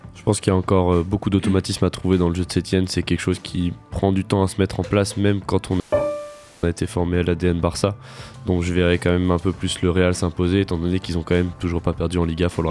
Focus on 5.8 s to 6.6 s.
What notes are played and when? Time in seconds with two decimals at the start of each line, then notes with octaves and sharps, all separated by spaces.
5.92 D5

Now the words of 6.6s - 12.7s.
a été formé à l'ADN Barça. Donc je verrais quand même un peu plus le Real s'imposer, étant donné qu'ils ont quand même toujours pas perdu en Liga, faut le mm.